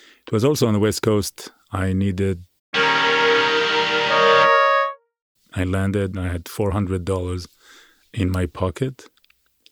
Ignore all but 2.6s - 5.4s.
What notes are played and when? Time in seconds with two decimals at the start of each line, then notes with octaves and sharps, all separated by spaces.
2.75 D#3 G3 C#4 A#4
4.11 C#5 D#5